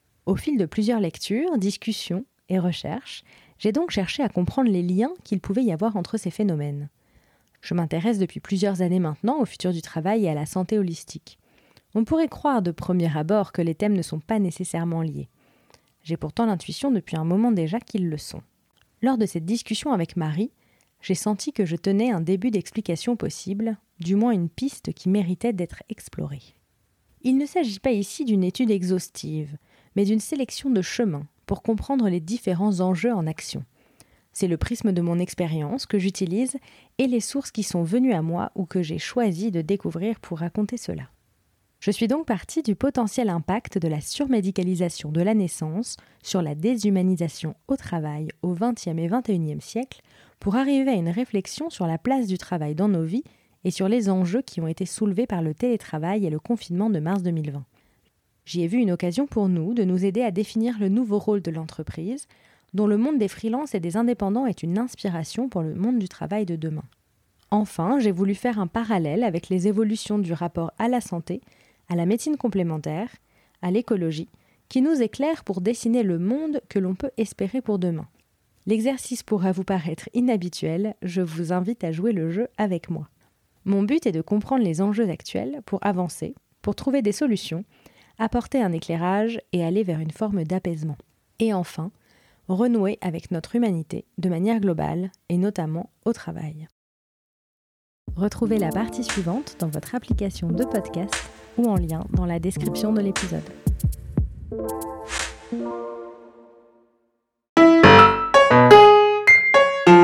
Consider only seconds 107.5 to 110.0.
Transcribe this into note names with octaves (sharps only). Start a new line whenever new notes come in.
E4
G1
E6
C#5
B2
G#4
C7
C#5
F3